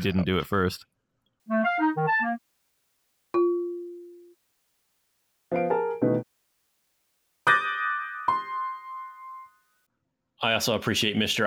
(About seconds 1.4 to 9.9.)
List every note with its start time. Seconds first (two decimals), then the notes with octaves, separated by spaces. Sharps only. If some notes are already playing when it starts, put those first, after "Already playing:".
1.49 A3
1.64 F5
1.79 D#4
1.96 D#3
2.07 A5
2.22 A#3
3.34 F4
5.52 F3 B3 F5 D7
5.70 G#4 A#4 G#5 A5
6.02 B2 D#3 E3 A3 B3 D#4
7.47 D6 D#6 F#6 G6 A6 A#6
8.28 C6